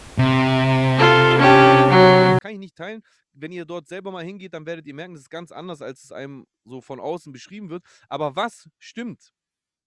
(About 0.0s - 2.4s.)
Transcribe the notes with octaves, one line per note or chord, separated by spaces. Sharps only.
C3
F4 A4
C#4 D4 G4
F#3